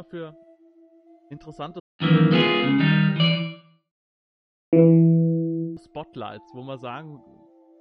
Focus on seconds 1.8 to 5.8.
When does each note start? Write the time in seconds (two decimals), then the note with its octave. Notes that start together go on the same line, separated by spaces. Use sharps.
2.00 F#2 D#3 E3 A#3
2.31 G#3 B3 E4 F4 G#4
2.63 C#3
2.79 D#3 G3 D#4
3.16 E3 D5
4.73 E3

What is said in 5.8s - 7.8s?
Spotlights, wo man sagen